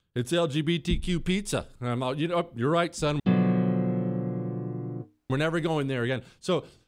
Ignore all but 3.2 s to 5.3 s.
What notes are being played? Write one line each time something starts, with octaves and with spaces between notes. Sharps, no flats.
B2 D3 F3 F#3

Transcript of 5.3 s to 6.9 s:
We're never going there again. So